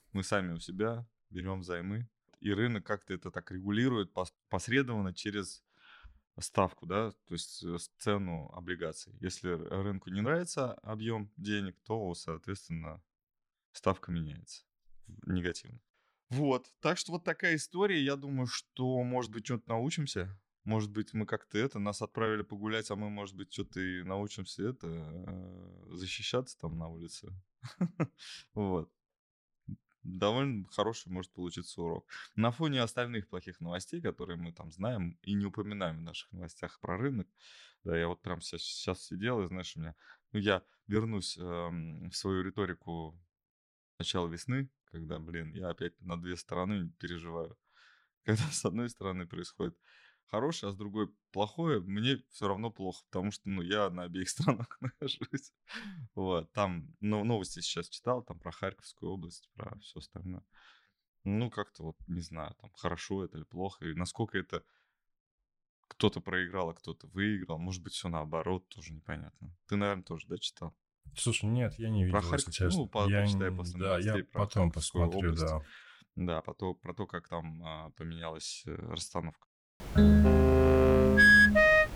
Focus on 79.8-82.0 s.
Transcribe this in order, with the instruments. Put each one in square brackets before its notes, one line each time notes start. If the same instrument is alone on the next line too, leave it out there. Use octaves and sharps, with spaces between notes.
[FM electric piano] D#2 G#3
[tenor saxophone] C3
[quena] G#6
D#5